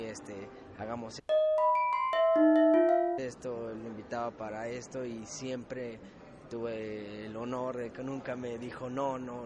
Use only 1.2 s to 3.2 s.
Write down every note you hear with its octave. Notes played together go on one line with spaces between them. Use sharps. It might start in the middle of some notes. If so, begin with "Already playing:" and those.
D#5
B5
D7
C6
E5
D#4
E5
F4
F5